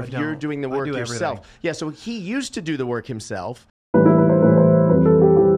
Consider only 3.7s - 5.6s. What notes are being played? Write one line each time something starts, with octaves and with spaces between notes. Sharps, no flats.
A2 E3 G3 B4
E4
B4
C5
A2 E3 G3 B4
C5
F2 E3 G3 B4
A4
G4
E3 G3 G4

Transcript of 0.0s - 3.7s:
if you're doing the work do yourself. everything. Yeah, so he used to do the work himself.